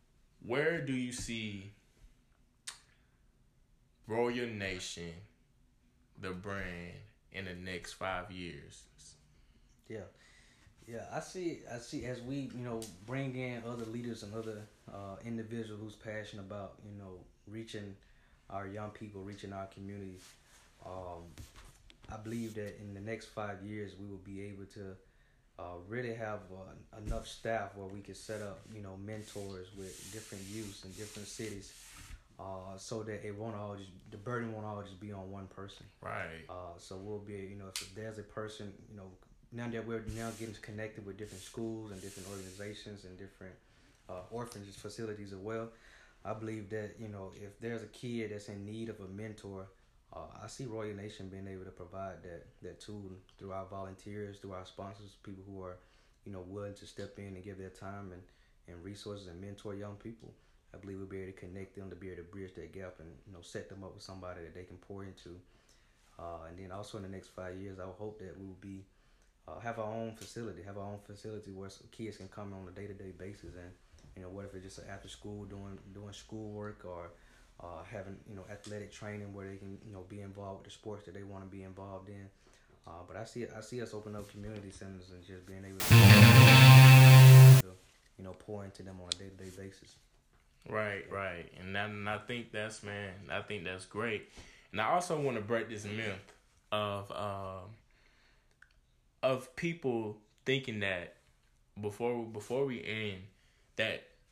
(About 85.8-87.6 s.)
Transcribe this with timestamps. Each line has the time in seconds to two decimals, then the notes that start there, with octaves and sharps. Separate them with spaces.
85.91 A#2
86.02 G2
86.10 G#2
86.22 A#2
86.35 C3
86.43 A#2
86.47 C3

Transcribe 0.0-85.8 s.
where do you see Royal Nation, the brand, in the next five years? Yeah. Yeah, I see. I see as we, you know, bring in other leaders and other uh, individuals who's passionate about, you know, reaching our young people, reaching our community. Um, I believe that in the next five years we will be able to uh, really have uh, enough staff where we can set up, you know, mentors with different youths in different cities, uh, so that it won't all just the burden won't all just be on one person. Right. Uh, so we'll be, you know, if there's a person, you know, now that we're now getting connected with different schools and different organizations and different uh, orphanage facilities as well. I believe that you know if there's a kid that's in need of a mentor, uh, I see Royal Nation being able to provide that that tool through our volunteers, through our sponsors, people who are, you know, willing to step in and give their time and, and resources and mentor young people. I believe we'll be able to connect them to be able to bridge that gap and you know set them up with somebody that they can pour into. Uh, and then also in the next five years, I hope that we will be uh, have our own facility, have our own facility where kids can come on a day to day basis and you know what if it's just after school doing doing schoolwork or uh, having you know athletic training where they can you know be involved with the sports that they want to be involved in. Uh, but I see I see us open up community centers and just being able